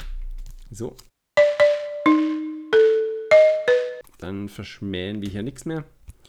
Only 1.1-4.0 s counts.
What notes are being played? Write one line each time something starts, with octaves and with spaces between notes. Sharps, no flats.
D5
D5
D#4
A4
D#5
B4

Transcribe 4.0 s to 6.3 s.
dann verschmähen wir hier nichts mehr.